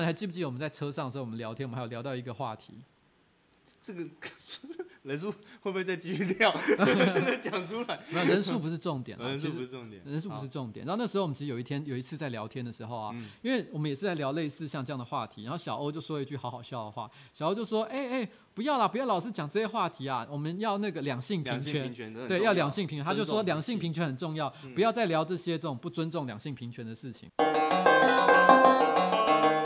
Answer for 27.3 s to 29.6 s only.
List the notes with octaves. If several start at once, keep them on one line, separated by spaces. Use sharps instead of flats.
D#3
D#3
F#3
D#3 C5
C4
B4
F#3
C5
F#3
C4 C5
C4
D#3
F#3
A3
D#3
D#3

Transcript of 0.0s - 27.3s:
你还记不记得我们在车上的时候，我们聊天，我们还有聊到一个话题。这个人数会不会再继续掉？讲出来？没有，人数不是重点，人数不是重点，人数不是重点。然后那时候我们其实有一天有一次在聊天的时候啊，嗯、因为我们也是在聊类似像这样的话题，然后小欧就说一句好好笑的话，小欧就说：“哎、欸、哎、欸，不要啦，不要老是讲这些话题啊，我们要那个两性平权，对，要两性平权。”他就说两性平权很重要，嗯、不要再聊这些这种不尊重两性平权的事情。